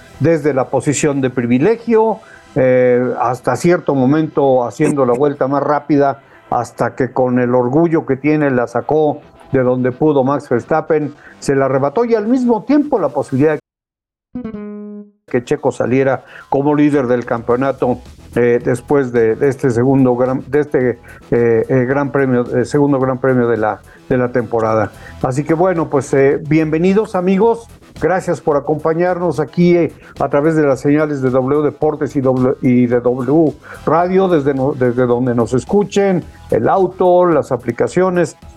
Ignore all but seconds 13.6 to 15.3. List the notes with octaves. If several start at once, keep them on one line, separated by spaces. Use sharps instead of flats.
B3
A3
G#3